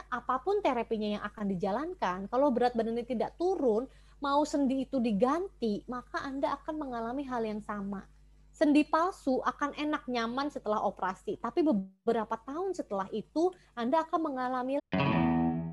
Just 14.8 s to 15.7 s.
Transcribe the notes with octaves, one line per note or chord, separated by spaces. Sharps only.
F#2
C#3
A2
E2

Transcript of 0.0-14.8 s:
apa pun terapinya yang akan dijalankan kalau berat badannya tidak turun mau sendi itu diganti, maka Anda akan mengalami hal yang sama. Sendi palsu akan enak nyaman setelah operasi, tapi beberapa tahun setelah itu Anda akan mengalami